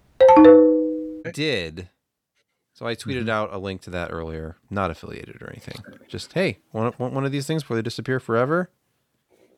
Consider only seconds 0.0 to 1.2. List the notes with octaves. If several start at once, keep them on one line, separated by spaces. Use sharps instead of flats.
C5
A5
D#4
B4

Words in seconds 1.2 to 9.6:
they did. So I tweeted out a link to that earlier. Not affiliated or anything. Just hey, want, want one of these things before they disappear forever?